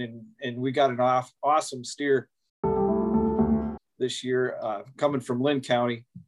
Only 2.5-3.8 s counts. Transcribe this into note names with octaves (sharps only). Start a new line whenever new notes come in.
C2 A4
G4
A3 E4
F4
D2 A4
D2